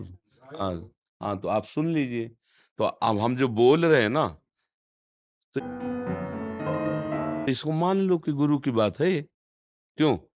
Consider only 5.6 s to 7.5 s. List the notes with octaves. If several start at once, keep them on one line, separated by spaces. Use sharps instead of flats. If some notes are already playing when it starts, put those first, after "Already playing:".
Already playing: F#1 B3 G5
B3
F#2
A3
D#3 D#5
C5
D#5
D#3 D#5
D#2 E5